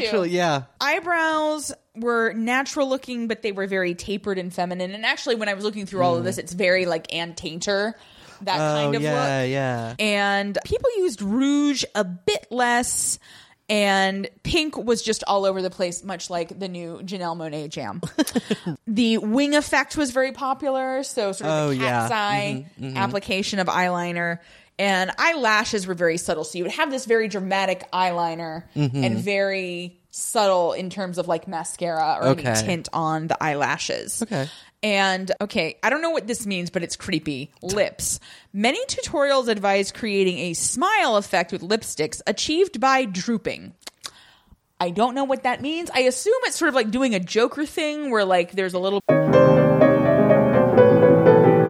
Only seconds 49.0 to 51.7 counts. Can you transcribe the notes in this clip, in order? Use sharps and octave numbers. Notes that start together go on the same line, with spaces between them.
D#3 C#5 D#5
F1
C5 D5
D#2
C5 D5
F1
D#3 C#5 D#5
F1
D5 E5
G#3
C#5 D#5
D#2
B1 C5 D5
A2
B4 C#5
E3
B4 C#5
E3
B1 A4 B4
E3 G4 A4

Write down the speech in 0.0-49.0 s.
actually. Yeah. Eyebrows were natural looking, but they were very tapered and feminine. And actually, when I was looking through all of this, it's very like Ann Taintor, that Hmm. Oh kind of yeah, look. Yeah, yeah. and people used rouge a bit less and pink was just all over the place much like the new Janelle Monáe jam. the wing effect was very popular, so sort of Oh, the cat's yeah. eye application of eyeliner and eyelashes were very subtle so you would have this very dramatic eyeliner Mm-hmm. and very subtle in terms of like mascara or Okay. any tint on the eyelashes. Okay. And okay, I don't know what this means, but it's creepy. Lips. Many tutorials advise creating a smile effect with lipsticks achieved by drooping. I don't know what that means. I assume it's sort of like doing a Joker thing where like there's a little